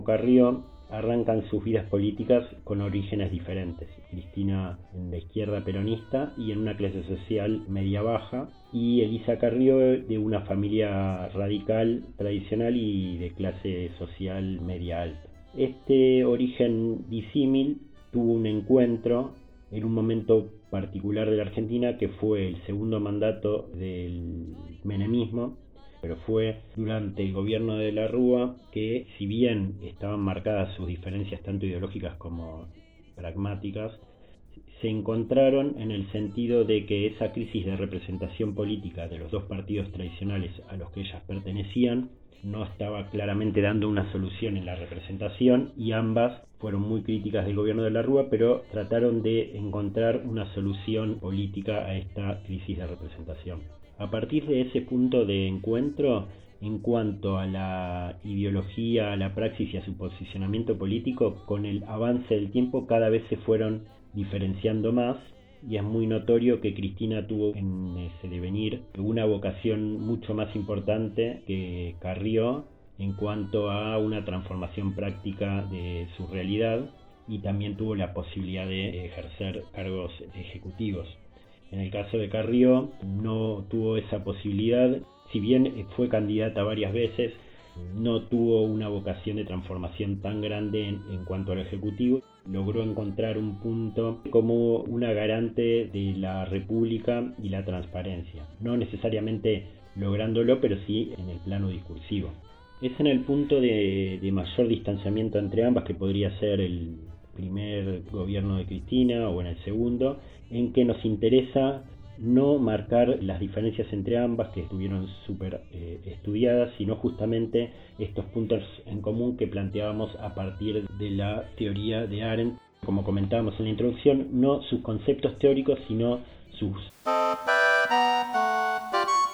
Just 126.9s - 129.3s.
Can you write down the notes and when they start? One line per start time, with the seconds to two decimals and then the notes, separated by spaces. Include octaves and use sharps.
127.06 C4 A4 D#5
127.47 B4 D5 E5 G5
127.90 B3 A#5
128.34 A3 F#5
128.93 F4 G4 D5
129.07 C#6